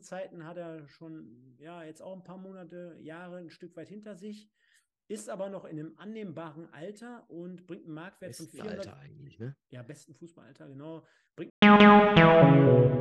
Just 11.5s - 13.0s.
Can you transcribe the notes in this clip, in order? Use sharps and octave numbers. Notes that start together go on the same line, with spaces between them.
G#3
G#3
E3
C#3
B2